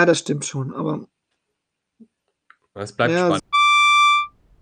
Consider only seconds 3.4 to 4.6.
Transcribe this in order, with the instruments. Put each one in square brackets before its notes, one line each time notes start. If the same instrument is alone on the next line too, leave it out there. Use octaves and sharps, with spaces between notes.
[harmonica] D6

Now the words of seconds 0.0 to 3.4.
das stimmt schon, aber es bleibt ja, spannend.